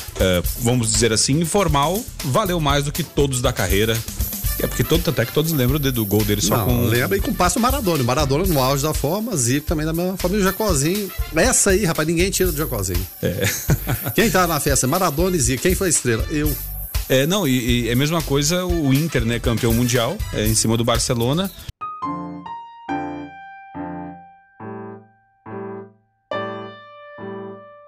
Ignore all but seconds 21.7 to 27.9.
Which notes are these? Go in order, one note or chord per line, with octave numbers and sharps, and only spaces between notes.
D#6
F2 D3 F3 C6
A#5
F2 D3 F3 G5
F2 D3 F3
A2 G3
A2 G3
A2 G3 D5
A2 G3